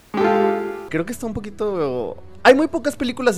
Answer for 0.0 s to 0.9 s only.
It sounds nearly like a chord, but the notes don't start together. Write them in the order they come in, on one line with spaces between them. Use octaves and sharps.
G#3 G4 A4 F4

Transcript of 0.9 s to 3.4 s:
Creo que está un poquito... Hay muy pocas películas